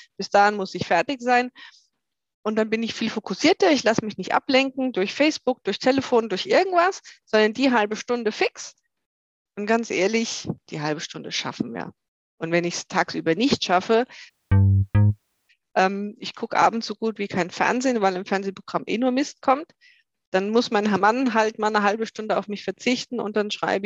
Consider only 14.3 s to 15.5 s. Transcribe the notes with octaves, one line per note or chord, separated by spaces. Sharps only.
G2
G#2